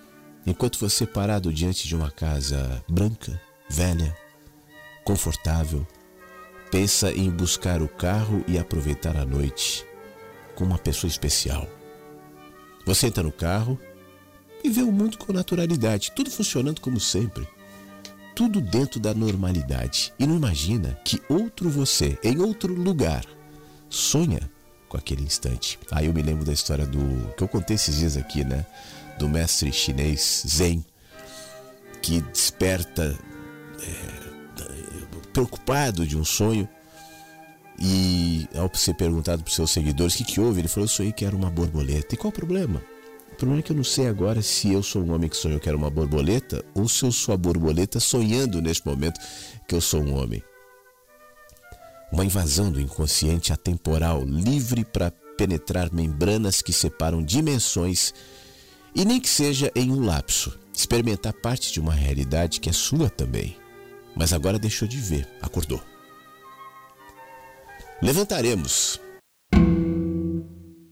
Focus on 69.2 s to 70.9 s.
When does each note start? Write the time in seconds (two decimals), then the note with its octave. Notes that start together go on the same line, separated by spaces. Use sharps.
69.53 F2 E3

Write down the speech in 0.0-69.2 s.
enquanto você parado diante de uma casa branca, velha, confortável, pensa em buscar o carro e aproveitar a noite com uma pessoa especial. Você entra no carro e vê o mundo com naturalidade, tudo funcionando como sempre. Tudo dentro da normalidade. E não imagina que outro você, em outro lugar, sonha com aquele instante. Aí eu me lembro da história do que eu contei esses dias aqui, né? Do mestre chinês Zen, que desperta é, preocupado de um sonho e ao ser perguntado para os seus seguidores o que, que houve, ele falou: Eu sonhei que era uma borboleta. E qual o problema? O problema é que eu não sei agora se eu sou um homem que sonhou que era uma borboleta ou se eu sou a borboleta sonhando neste momento que eu sou um homem uma invasão do inconsciente atemporal, livre para penetrar membranas que separam dimensões e nem que seja em um lapso, experimentar parte de uma realidade que é sua também, mas agora deixou de ver, acordou. Levantaremos.